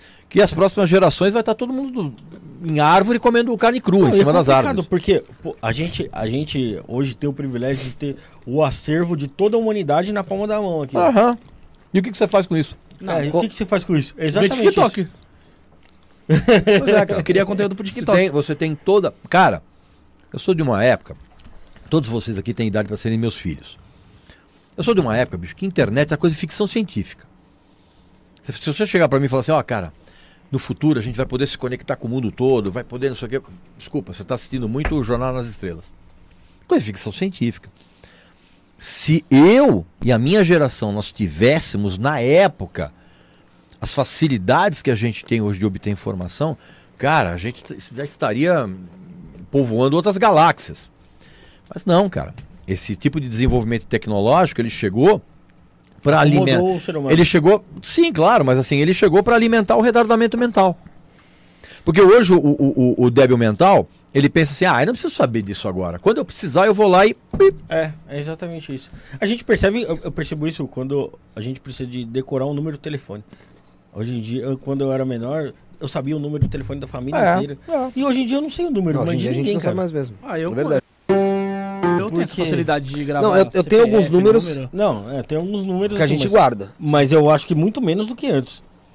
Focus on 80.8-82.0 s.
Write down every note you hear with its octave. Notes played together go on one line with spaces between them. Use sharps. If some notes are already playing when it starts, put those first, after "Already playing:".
G3
F3